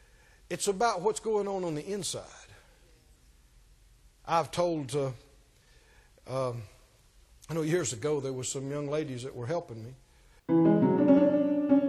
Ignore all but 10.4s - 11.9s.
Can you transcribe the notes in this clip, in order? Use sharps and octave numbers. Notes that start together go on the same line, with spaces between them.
E3
G#3
F#3
D4
C#4
D4
C#4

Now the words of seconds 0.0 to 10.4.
it's about what's going on on the inside. I've told, uh, um, I know years ago there was some young ladies that were helping me,